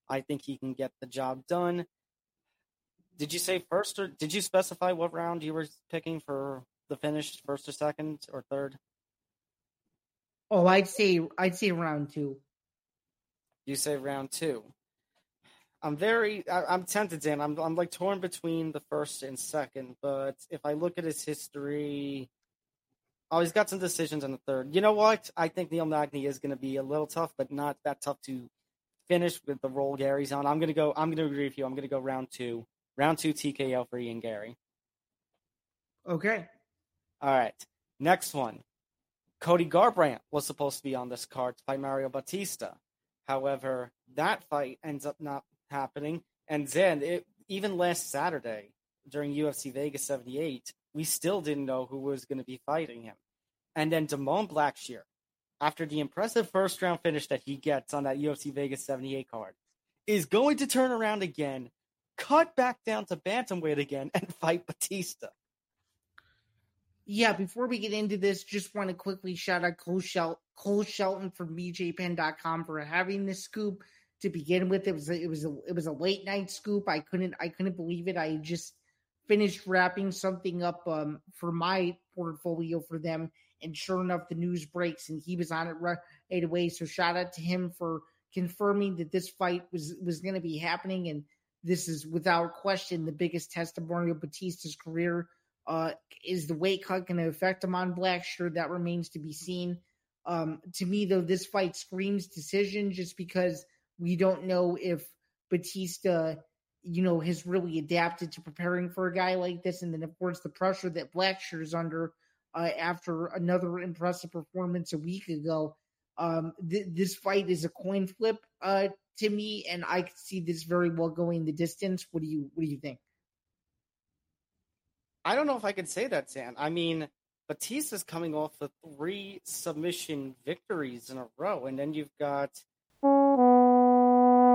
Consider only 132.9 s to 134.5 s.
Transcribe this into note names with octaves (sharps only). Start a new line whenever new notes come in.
C#4
B3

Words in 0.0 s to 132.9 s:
I think he can get the job done. Did you say first or did you specify what round you were picking for the finish, first or second or third? Oh, I'd say I'd say round two. You say round two. I'm very I, am tempted in. I'm I'm like torn between the first and second, but if I look at his history, oh, he's got some decisions in the third. You know what? I think Neil Magny is going to be a little tough, but not that tough to finish with the role Garry's on. I'm gonna go. I'm gonna agree with you. I'm gonna go round two. Round two TKO for Ian Garry. Okay. All right. Next one. Cody Garbrandt was supposed to be on this card to fight Mario Bautista. However, that fight ends up not happening. And then, it, even last Saturday during UFC Vegas 78, we still didn't know who was going to be fighting him. And then Damone Blackshear, after the impressive first round finish that he gets on that UFC Vegas 78 card, is going to turn around again, cut back down to bantamweight again, and fight Bautista. Yeah, before we get into this, just want to quickly shout out Cole, Shel- Cole Shelton from BJPenn.com for having this scoop to begin with. It was a, it was a, it was a late night scoop. I couldn't I couldn't believe it. I just finished wrapping something up um, for my portfolio for them, and sure enough, the news breaks and he was on it right away. So shout out to him for confirming that this fight was was going to be happening, and this is without question the biggest test of Mario Bautista's career. Uh, is the weight cut going to affect him on Blackshear? That remains to be seen. Um, to me, though, this fight screams decision just because we don't know if Bautista, you know, has really adapted to preparing for a guy like this. And then, of course, the pressure that Blackshear is under uh, after another impressive performance a week ago. Um, th- this fight is a coin flip uh, to me, and I could see this very well going the distance. What do you What do you think? I don't know if I could say that, Sam. I mean, Bautista's coming off of three submission victories in a row, and then you've got